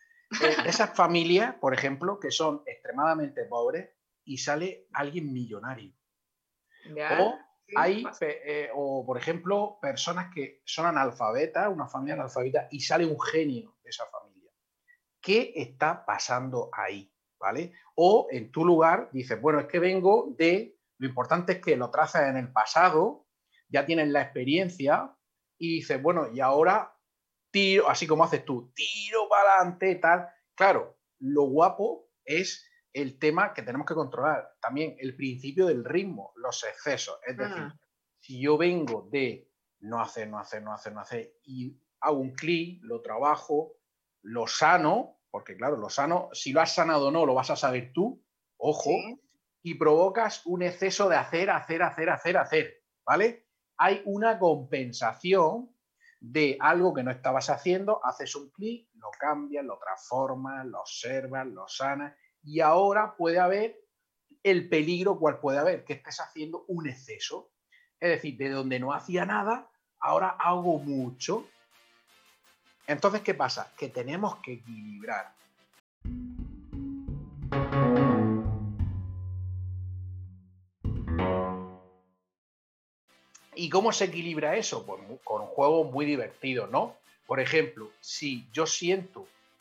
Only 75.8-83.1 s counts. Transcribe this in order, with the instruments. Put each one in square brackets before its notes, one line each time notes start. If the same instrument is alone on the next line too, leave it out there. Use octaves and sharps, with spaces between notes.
[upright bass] B3
D4
C#4
D3
B2
C#3
B2
C#3
B2
C#3
B2
A2
G#2
F#2
G#2
F#2
E2
F#2